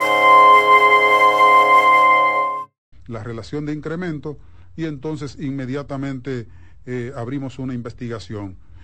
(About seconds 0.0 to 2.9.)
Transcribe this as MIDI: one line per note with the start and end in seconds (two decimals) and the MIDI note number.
0.01 2.61 44
0.01 2.61 49
0.01 2.61 84